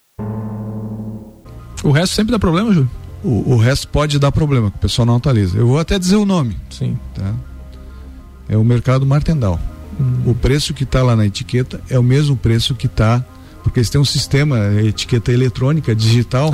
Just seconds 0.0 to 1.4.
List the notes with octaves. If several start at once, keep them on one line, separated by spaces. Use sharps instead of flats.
D1 A2 G#3 A3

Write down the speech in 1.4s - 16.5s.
O resto sempre dá problema, Júlio? O, o resto pode dar problema, que o pessoal não atualiza. Eu vou até dizer o nome, Sim. tá? É o mercado Martendal. Hum. O preço que está lá na etiqueta é o mesmo preço que está, porque eles têm um sistema, é, etiqueta eletrônica, digital.